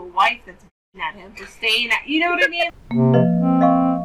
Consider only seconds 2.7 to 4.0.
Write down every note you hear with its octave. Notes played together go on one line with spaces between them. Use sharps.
C3 A#3
F3 B4 D#5
C4
D#5 F5 C#6